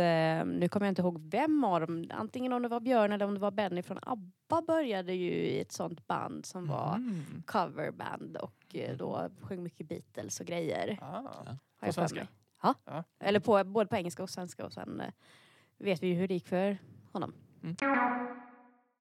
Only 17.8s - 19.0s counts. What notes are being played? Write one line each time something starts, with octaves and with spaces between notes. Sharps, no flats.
C#4
B3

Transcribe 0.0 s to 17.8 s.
eh, nu kommer jag inte ihåg vem av dem, antingen om det var Björn eller om det var Benny från ABBA började ju i ett sånt band som var Mm. coverband och eh, då sjöng mycket Beatles och grejer. Ah. Har På svenska? Ja. Ja. Eller på, både på engelska och svenska och sen eh, vet vi ju hur det gick för honom. Mm.